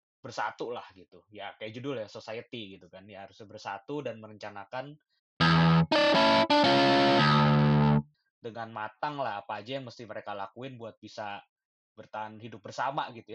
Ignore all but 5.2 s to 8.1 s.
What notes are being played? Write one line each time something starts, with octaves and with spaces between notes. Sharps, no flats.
E2
D#4 D5
C#4 E4
D4
C#4 F4
D2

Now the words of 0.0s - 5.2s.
bersatu lah gitu. Ya kayak judul ya society gitu kan. Ya harus bersatu dan merencanakan